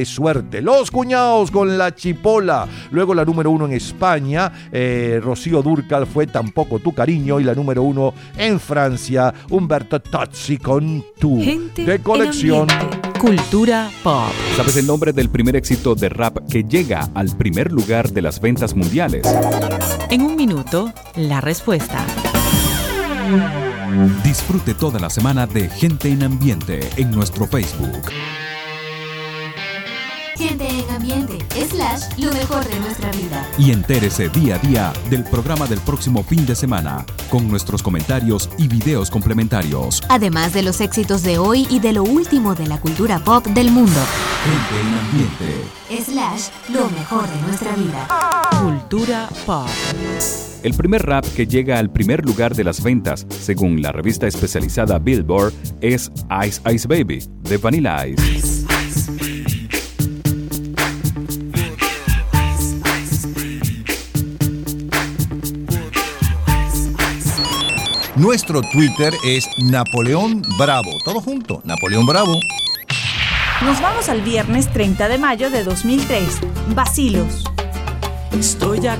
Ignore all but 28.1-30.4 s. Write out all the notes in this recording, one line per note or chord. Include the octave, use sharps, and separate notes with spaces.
D3
D#3
G3
A#3
C4
D#4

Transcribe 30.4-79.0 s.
Gente en ambiente, slash, lo mejor de nuestra vida. y entérese día a día del programa del próximo fin de semana con nuestros comentarios y videos complementarios. Además de los éxitos de hoy y de lo último de la cultura pop del mundo. Gente en Ambiente. Slash, lo mejor de nuestra vida. Cultura pop. El primer rap que llega al primer lugar de las ventas, según la revista especializada Billboard, es Ice Ice Baby, de Vanilla Ice. Nuestro Twitter es Napoleón Bravo. Todo junto, Napoleón Bravo. Nos vamos al viernes 30 de mayo de 2003. Vacilos. Estoy ya